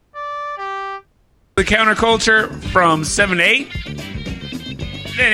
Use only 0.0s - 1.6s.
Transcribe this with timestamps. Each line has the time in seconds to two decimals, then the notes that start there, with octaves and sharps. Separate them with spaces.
0.15 D5
0.58 G4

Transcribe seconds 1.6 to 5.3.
the counterculture from 7 to 8. Then